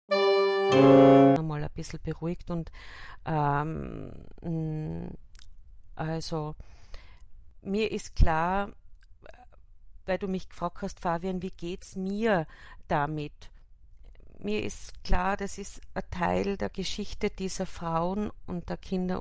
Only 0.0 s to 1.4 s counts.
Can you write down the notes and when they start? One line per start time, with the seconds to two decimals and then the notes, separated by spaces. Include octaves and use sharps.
0.12 G3 D5
0.72 C#3 A4 C5 D5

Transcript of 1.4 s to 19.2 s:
einmal ein bisschen beruhigt und ähm, also mir ist klar, weil du mich gefragt hast, Fabian, wie geht's mir damit? Mir ist klar, das ist ein Teil der Geschichte dieser Frauen und der Kinder